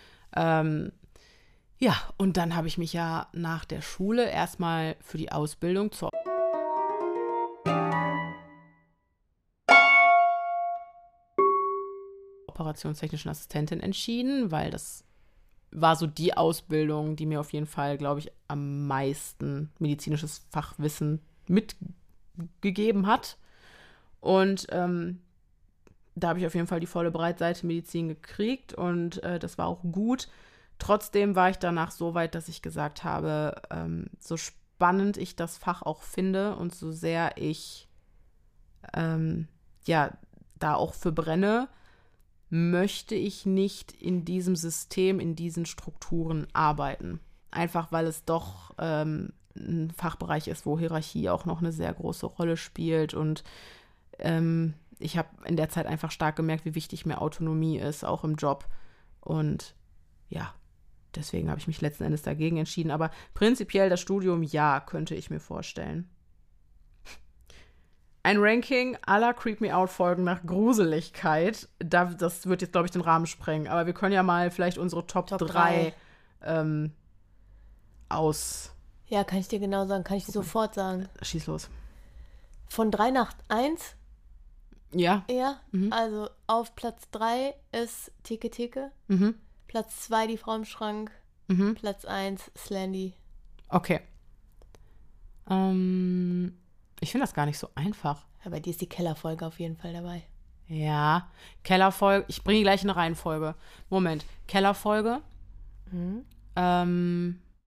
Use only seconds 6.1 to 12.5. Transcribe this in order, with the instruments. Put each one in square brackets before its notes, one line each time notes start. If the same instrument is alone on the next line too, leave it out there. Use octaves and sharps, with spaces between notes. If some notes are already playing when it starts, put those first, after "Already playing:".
[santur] E5
F#4
E5
D#4
G4
G#4
F4
A#4
F5
[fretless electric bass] E3 [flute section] C#4 D4 D5 [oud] G4 E5 F5 [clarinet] D#6
[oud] E2 [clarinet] B5
[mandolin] F5 C#6
[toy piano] G4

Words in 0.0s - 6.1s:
Ähm, ja, und dann habe ich mich ja nach der Schule erstmal für die Ausbildung zur